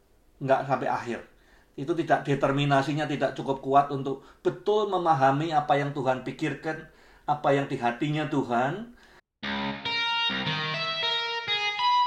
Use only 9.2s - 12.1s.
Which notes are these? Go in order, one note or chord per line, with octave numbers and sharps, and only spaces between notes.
C#2
A#4
C2
D#3
E5
A#4
G#4
B5